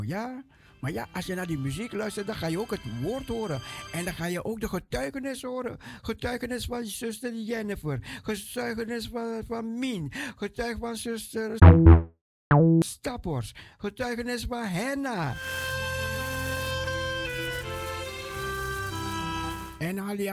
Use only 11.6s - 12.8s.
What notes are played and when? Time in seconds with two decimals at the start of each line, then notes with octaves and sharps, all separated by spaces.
11.62 F2 E3
11.86 E2
12.51 D3
12.60 E3